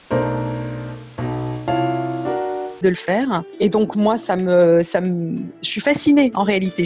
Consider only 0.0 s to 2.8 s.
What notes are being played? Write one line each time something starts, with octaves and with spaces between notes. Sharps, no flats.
B1 A3 D4 A#4 C5
B1 B2
C2 E4 F4 C#5 F5 A5
D4 F#4 A#4